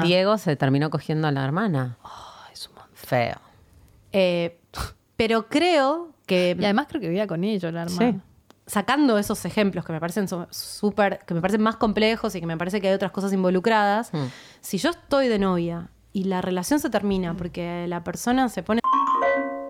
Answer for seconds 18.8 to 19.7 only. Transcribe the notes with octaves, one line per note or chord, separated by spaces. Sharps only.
C6
C#4 A#5 C#6
C6 D#6
F4 A#4
C#5 F5
C#4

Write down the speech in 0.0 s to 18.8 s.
Diego se terminó cogiendo a la hermana. Feo. Eh, pero creo que... Y además creo que vivía con ellos, la hermana. Sí. sacando esos ejemplos que me parecen súper, que me parecen más complejos y que me parece que hay otras cosas involucradas, Mm. si yo estoy de novia y la relación se termina porque la persona se pone